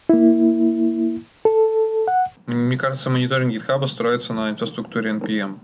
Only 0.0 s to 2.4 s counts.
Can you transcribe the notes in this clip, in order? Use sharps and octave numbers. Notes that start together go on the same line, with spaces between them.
A#3 E4
A4
F#5